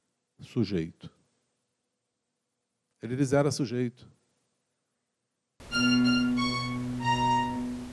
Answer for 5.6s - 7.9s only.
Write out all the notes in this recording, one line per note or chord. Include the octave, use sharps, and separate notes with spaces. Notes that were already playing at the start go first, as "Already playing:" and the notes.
B2 F6
F6
B2 C#6
B2 A#5